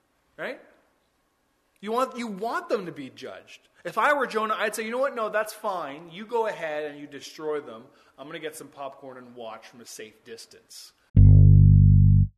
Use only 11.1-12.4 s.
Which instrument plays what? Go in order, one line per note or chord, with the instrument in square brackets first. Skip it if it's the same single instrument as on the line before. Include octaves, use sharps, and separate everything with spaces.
[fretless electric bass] G1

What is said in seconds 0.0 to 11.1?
right? You want, you want them to be judged. If I were Jonah, I'd say, you know what? No, that's fine. You go ahead and you destroy them. I'm going to get some popcorn and watch from a safe distance,